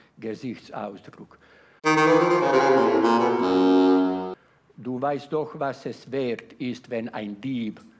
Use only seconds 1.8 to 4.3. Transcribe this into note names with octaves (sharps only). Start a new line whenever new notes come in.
D#3
D#3
E3
F3
F3
C#3
C3
C#3
C3
A#2
A2
A#2
B2
F#2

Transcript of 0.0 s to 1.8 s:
Gesichtsausdruck.